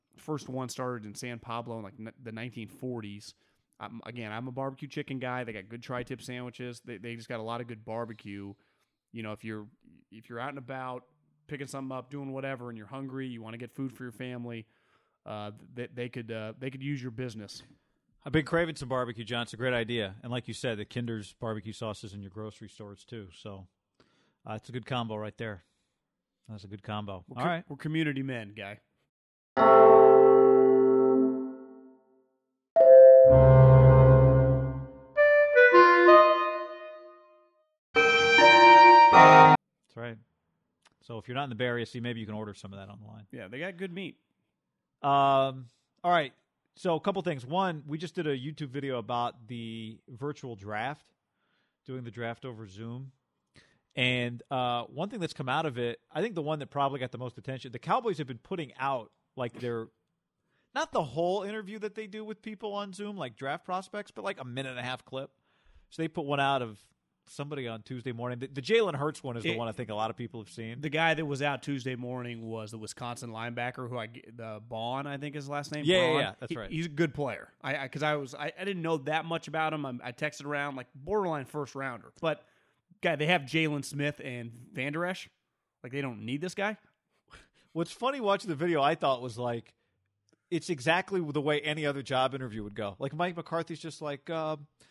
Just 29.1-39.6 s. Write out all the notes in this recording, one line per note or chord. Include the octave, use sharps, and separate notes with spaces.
C3 A3
C5 E5
C#2 C3
D5
B4
F4
D#5
A#4 G5
E4 F4 D5 A#5
D#3 C4 G#4 A#4 E5 F#5 D#6